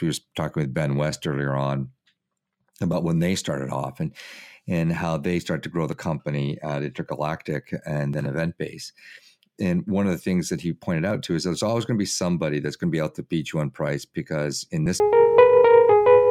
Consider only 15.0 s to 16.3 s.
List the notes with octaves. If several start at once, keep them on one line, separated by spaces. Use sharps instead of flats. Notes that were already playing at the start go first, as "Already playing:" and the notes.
Already playing: G#4
A#4
B4
A#4
G#4
B4